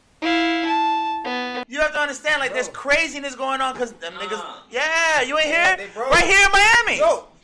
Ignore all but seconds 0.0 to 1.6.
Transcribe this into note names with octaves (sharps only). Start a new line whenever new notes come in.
E4 F5
A5
B3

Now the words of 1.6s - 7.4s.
you have to understand, like, Bro. there's craziness going on because them Nah. niggas. Uh-huh. Yeah, you ain't here? they broke. Right here in Miami. Yo,